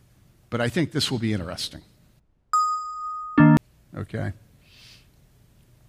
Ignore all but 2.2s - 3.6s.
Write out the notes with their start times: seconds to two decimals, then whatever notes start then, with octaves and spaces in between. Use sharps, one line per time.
2.53 D#6
3.38 D#3 A#3 D4